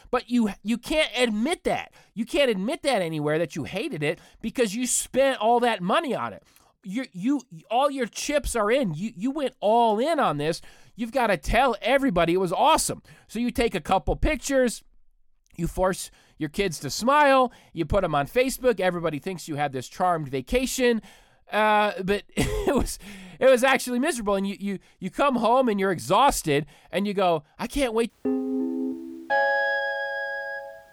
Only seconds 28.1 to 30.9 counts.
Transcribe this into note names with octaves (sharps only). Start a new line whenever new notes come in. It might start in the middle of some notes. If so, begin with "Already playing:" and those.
C4 G#4
E4
C#5 E5 G#5 G#6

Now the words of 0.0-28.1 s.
But you you can't admit that. You can't admit that anywhere that you hated it because you spent all that money on it. You you all your chips are in. You you went all in on this. You've got to tell everybody it was awesome. So you take a couple pictures you force your kids to smile. You put them on Facebook. Everybody thinks you had this charmed vacation. Uh, but it was it was actually miserable. And you you you come home and you're exhausted, and you go, I can't wait